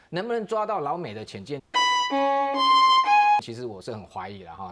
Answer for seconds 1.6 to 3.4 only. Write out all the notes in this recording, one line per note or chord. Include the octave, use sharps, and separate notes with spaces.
B5
C#4
C6
G#5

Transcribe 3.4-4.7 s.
其实我是很怀疑了哈。